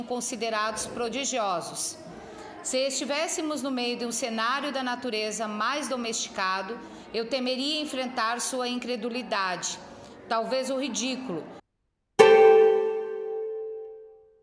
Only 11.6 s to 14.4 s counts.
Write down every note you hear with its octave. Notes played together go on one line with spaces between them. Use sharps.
G4 A4 C5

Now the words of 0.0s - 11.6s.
considerados prodigiosos. Se estivéssemos no meio de um cenário da natureza mais domesticado, eu temeria enfrentar sua incredulidade, talvez o ridículo,